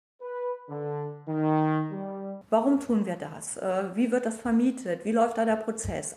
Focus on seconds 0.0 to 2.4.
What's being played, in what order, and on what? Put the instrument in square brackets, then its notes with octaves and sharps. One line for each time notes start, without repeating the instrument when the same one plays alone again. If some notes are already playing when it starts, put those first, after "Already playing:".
[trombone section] B4
D3
D#3
G3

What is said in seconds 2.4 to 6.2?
Warum tun wir das? Äh, wie wird das vermietet? Wie läuft da der Prozess?